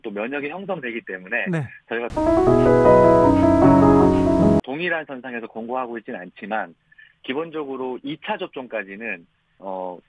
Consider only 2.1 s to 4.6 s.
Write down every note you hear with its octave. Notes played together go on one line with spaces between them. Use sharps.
D#4
E4
F#4
B2 E4 G#4
G#4 B4
F#3 B4 D#5
E4
F#2 D#4
E4
C#3 F#3 D#4 F#4
E4 G#4
F#2 D#4 F#4
E4
E3 G#3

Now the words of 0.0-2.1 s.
또 면역이 형성되기 때문에 네. 저희가